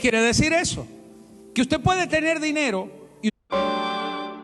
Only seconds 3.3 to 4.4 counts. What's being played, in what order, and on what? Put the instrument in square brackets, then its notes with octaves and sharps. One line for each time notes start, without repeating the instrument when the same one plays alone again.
[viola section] F#3 A3 D4 [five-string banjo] G3 C#5 [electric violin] G5 D6 [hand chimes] C6